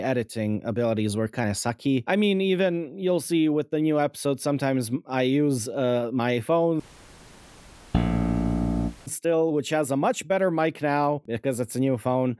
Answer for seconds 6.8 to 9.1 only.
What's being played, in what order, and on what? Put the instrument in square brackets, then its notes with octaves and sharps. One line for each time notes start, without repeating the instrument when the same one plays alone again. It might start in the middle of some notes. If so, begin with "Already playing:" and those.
[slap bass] A#1 A2